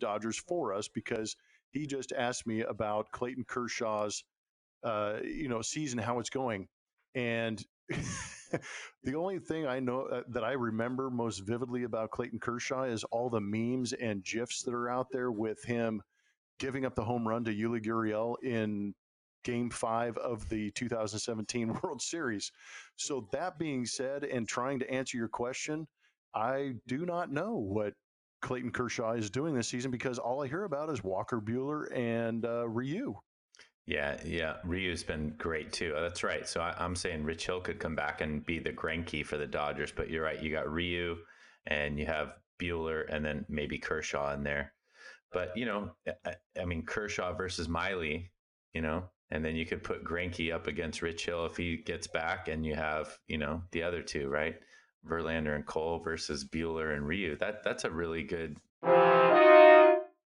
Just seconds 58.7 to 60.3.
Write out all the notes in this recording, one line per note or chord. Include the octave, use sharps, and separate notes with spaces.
C3 E3 F3
D#4 F4 F#4 D#5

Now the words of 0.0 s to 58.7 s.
Dodgers for us because he just asked me about Clayton Kershaw's uh, you know season how it's going and the only thing I know uh, that I remember most vividly about Clayton Kershaw is all the memes and gifs that are out there with him giving up the home run to Yuli Gurriel in game five of the 2017 World Series. So, that being said, and trying to answer your question, I do not know what Clayton Kershaw is doing this season because all I hear about is Walker Buehler and uh, Ryu. Yeah, yeah. Ryu's been great too. That's right. So I, am saying Rich Hill could come back and be the Greinke for the Dodgers, but you're right. You got Ryu and you have Buehler and then maybe Kershaw in there. But, you know, I, I mean, Kershaw versus Miley, you know, and then you could put Greinke up against Rich Hill if he gets back and you have, you know, the other two, right? Verlander and Cole versus Buehler and Ryu. That that's a really good.